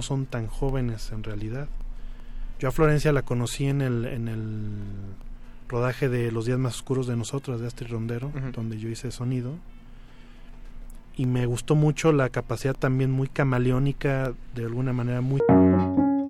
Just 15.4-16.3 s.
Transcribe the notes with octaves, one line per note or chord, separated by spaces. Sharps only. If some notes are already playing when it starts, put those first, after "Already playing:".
Already playing: A#4
F#2
C#4
C#4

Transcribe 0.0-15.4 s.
son tan jóvenes en realidad. Yo a Florencia la conocí en el, en el rodaje de Los días más oscuros de nosotros, de Astrid Rondero, donde yo hice sonido y me gustó mucho la capacidad también muy camaleónica, de alguna manera muy